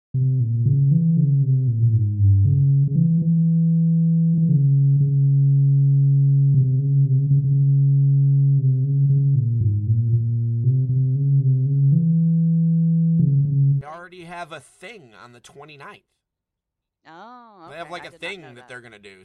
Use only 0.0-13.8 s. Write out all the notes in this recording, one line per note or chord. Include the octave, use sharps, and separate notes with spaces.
C3
A#2
C#3
E3
C#3
C3
A#2
A#2
G#2
G2
C#3
C#3
E3
E3
E3
C#3
C#3
C3
C#3
C3
C#3
C#3
C#3
C3
C#3
C#3
A#2
G#2
A#2
A#2
C3
C3
C#3
C3
C#3
E3
C#3
C#3